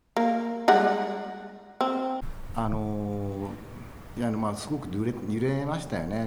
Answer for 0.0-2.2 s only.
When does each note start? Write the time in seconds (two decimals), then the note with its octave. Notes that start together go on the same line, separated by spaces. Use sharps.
0.17 A#3
0.68 G3 G#3 F#5
1.81 C4